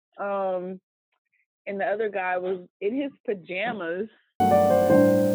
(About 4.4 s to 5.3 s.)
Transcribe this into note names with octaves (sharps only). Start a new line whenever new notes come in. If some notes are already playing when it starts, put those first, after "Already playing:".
Already playing: G2 F#3 A3 F#5
D5
C5
A2 G3 D4 C5